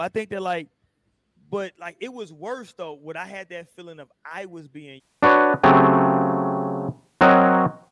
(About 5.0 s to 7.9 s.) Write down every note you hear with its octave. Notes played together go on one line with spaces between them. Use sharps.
D4 F#4 B4 C#5
C#3 F#3 A3 C4 G4
F#3 C4 F#4 A#4 C#5 D#5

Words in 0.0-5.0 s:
I think that like but like it was worse though when I had that feeling of I was being